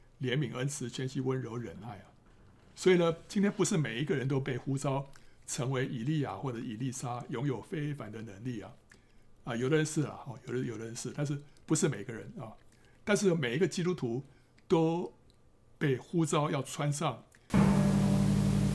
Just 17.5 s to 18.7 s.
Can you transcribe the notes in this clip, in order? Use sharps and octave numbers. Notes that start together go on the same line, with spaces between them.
A1 D3 G3 G#3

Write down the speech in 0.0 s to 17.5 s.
怜悯、恩慈、谦虚、温柔、忍耐啊。所以呢，今天不是每一个人都被呼召成为以利亚或者以利沙，拥有非凡的能力啊啊，有的人是啊，哦，有的有的人是，但是不是每个人啊。但是每一个基督徒都被呼召要穿上